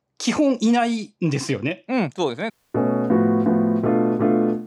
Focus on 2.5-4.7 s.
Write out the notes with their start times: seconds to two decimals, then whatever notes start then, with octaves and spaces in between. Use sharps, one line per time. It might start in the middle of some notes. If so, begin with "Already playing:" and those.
2.74 B2 A3 C#4
3.10 A2 F3 B3 F#4
3.46 A2 F3 B3 F#4
3.83 B2 A3 D4 F4
4.19 B2 A3 D4 F4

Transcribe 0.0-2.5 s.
基本いないんですよね。うん、そうですね。